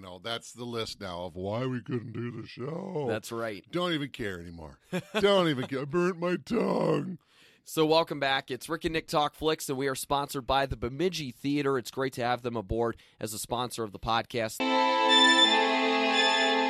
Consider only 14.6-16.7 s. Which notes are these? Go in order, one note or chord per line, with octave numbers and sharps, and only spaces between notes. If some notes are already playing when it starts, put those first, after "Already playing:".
Already playing: C4 E4 A4
A6
A3 C4 G#4
A6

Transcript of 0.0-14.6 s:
know, that's the list now of why we couldn't do the show. That's right. Don't even care anymore. Don't even care. I burnt my tongue. So welcome back. It's Rick and Nick Talk Flicks, and we are sponsored by the Bemidji Theater. It's great to have them aboard as a sponsor of the podcast.